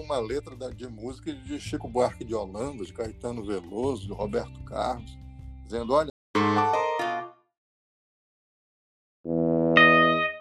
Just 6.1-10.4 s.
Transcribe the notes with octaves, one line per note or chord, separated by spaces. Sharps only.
G#2 A3 A4 C5
F#5 A5 D6
A#4 C5 D#5
B2 F4
E2
D#5